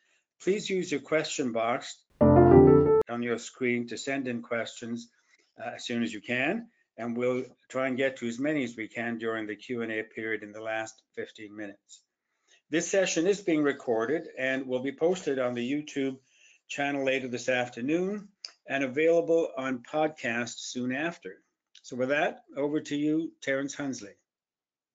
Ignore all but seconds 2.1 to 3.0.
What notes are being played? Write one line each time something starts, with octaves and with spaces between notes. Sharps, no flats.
F1 D4
F4
F2 D3 G4
A4
A4